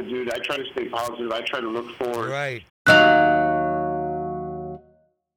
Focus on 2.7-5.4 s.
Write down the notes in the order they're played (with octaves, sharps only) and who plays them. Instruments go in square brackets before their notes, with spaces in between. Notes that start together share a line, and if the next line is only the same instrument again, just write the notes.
[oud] D#2 F#3 F5 [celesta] D#5 F#6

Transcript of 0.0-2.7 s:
of dude. I try to stay positive. I try to look forward Right.